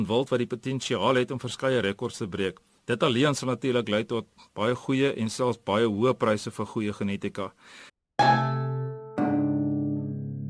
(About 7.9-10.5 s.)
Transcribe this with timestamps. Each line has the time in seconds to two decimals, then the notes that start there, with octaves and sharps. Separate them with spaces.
8.19 C3 A3 A4 G#5
9.18 C#2 G#2 D4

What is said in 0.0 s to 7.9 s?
wild wat die potensiaal het om verskeie rekords te breek. Dit alleen sal natuurlik lei tot baie goeie en selfs baie hoë pryse vir goeie genetika.